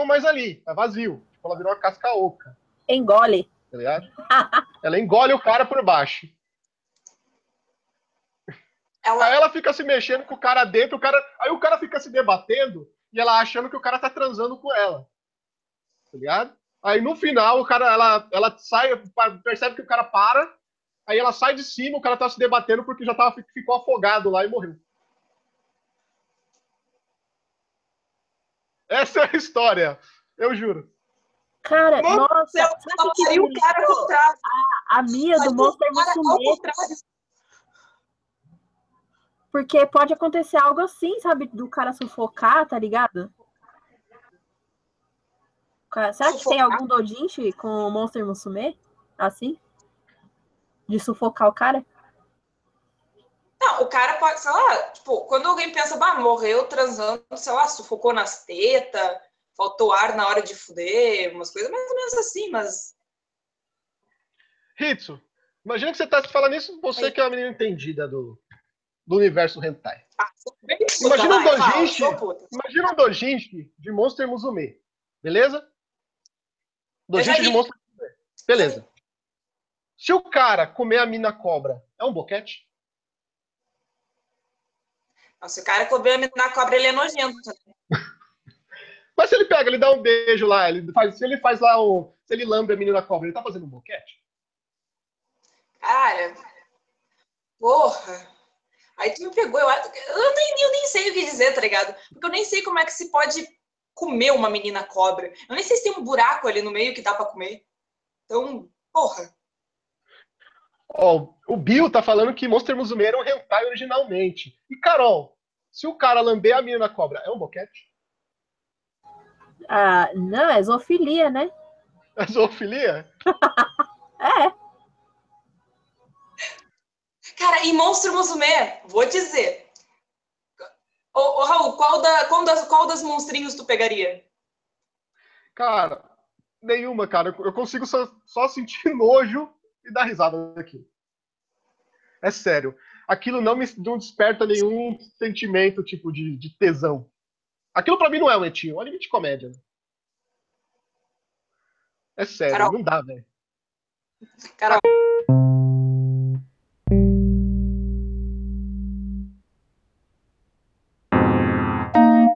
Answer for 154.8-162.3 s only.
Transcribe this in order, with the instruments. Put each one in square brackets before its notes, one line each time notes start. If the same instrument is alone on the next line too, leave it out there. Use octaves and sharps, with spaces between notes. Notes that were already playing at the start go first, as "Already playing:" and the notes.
[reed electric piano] A#4
C3
[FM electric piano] A#1 G3
[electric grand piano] F2 G#2 B2
[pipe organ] A#3 [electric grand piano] D#4 A#5